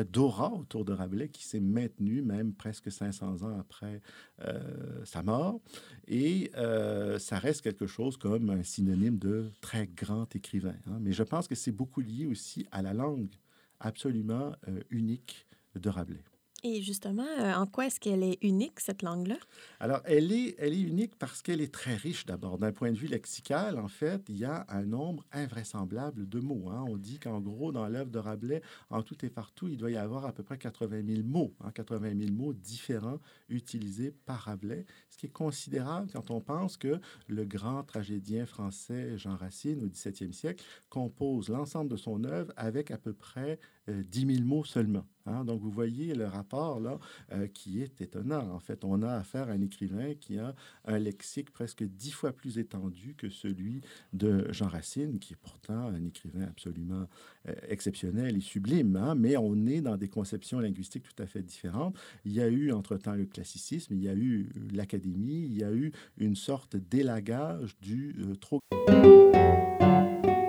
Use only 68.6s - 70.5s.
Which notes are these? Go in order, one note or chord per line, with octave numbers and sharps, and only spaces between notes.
B4
G#3 C4
G4
F2 F#4
D3 F#3 F4
G4
F#4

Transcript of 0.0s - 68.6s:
d'aura autour de Rabelais qui s'est maintenue même presque 500 ans après euh, sa mort. Et ça reste quelque chose comme un synonyme de très grand écrivain. Hein. Mais je pense que c'est beaucoup lié aussi à la langue absolument unique de Rabelais. Et justement, euh, en quoi est-ce qu'elle est unique, cette langue-là? Alors, elle est, elle est unique parce qu'elle est très riche d'abord. D'un point de vue lexical, en fait, il y a un nombre invraisemblable de mots. Hein. On dit qu'en gros, dans l'œuvre de Rabelais, en tout et partout, il doit y avoir à peu près 80 000 mots, hein, 80 000 mots différents utilisés par Rabelais, ce qui est considérable quand on pense que le grand tragédien français Jean Racine, au XVIIe siècle, compose l'ensemble de son œuvre avec à peu près 10 euh, 000 mots seulement. Hein. Donc, vous voyez le rapport là euh, qui est étonnant. En fait, on a affaire à un écrivain qui a un lexique presque dix fois plus étendu que celui de Jean Racine, qui est pourtant un écrivain absolument euh, exceptionnel et sublime. Hein. Mais on est dans des conceptions linguistiques tout à fait différentes. Il y a eu entre-temps le classicisme, il y a eu l'académie, il y a eu une sorte d'élagage du trop